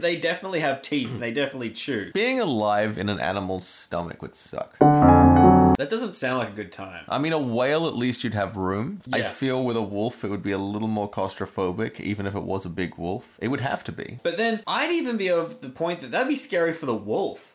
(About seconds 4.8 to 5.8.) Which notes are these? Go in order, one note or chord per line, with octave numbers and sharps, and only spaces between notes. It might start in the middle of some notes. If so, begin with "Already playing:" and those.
D3 F#5
F2
G#5
F2
F#5
F#3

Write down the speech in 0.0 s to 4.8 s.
They definitely have teeth and they definitely chew. Being alive in an animal's stomach would suck.